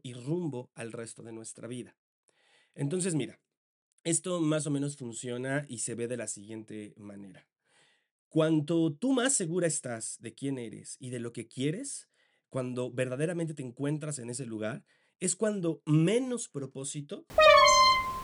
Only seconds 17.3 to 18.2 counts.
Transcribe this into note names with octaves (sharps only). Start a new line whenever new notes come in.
D#5
D5
C#6
C6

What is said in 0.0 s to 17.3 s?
y rumbo al resto de nuestra vida. Entonces, mira, esto más o menos funciona y se ve de la siguiente manera. Cuanto tú más segura estás de quién eres y de lo que quieres, cuando verdaderamente te encuentras en ese lugar, es cuando menos propósito